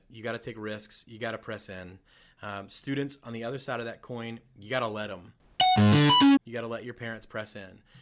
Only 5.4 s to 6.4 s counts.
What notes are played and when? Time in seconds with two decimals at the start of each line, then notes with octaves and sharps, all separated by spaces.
5.61 F#5
5.77 G#2
5.92 D3
6.09 B5
6.21 C#4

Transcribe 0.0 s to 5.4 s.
You got to take risks. You got to press in. Um, students, on the other side of that coin, you got to let them.